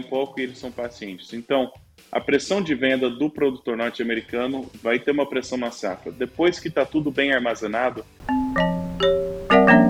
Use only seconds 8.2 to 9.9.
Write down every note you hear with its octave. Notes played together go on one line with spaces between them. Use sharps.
C4
F3 D#5 A5
G4 C#5
G3 C4 A#4 D5 E5 F#5
F3 A#3 C#4 D4 E5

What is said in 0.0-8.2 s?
pouco e eles são pacientes. Então, a pressão de venda do produtor norte-americano vai ter uma pressão na safra. Depois que está tudo bem armazenado,